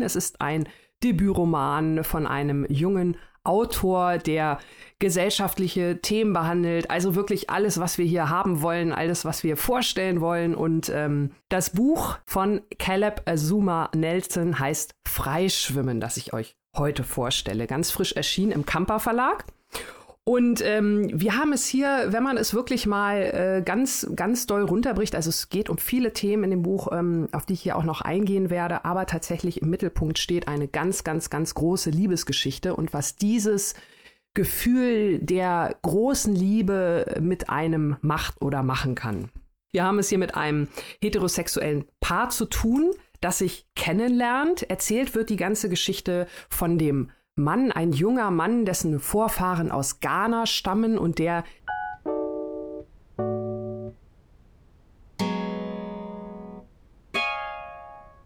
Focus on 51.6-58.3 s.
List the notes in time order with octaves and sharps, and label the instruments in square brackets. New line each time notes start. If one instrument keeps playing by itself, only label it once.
[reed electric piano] F#5 G#5 F#6
D#4 F#4 A4 D5
A2 A3 F#4 D5
[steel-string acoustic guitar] F#3 G#3 B3
[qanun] C#5 D#5 F5 G#5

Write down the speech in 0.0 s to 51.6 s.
Es ist ein Debütroman von einem jungen Autor, der gesellschaftliche Themen behandelt, also wirklich alles, was wir hier haben wollen, alles, was wir vorstellen wollen. Und ähm, das Buch von Caleb Azuma Nelson heißt Freischwimmen, das ich euch heute vorstelle. Ganz frisch erschienen im Kamper Verlag. Und ähm, wir haben es hier, wenn man es wirklich mal äh, ganz, ganz doll runterbricht, also es geht um viele Themen in dem Buch, ähm, auf die ich hier auch noch eingehen werde, aber tatsächlich im Mittelpunkt steht eine ganz, ganz, ganz große Liebesgeschichte und was dieses Gefühl der großen Liebe mit einem macht oder machen kann. Wir haben es hier mit einem heterosexuellen Paar zu tun, das sich kennenlernt. Erzählt wird die ganze Geschichte von dem Mann, ein junger Mann, dessen Vorfahren aus Ghana stammen und der